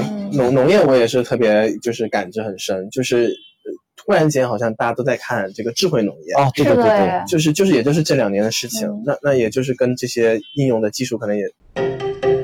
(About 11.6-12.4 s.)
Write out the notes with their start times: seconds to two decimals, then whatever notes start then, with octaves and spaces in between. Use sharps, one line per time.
11.77 D2 C3 F3 A#4
12.00 G4
12.23 C3 F3 G4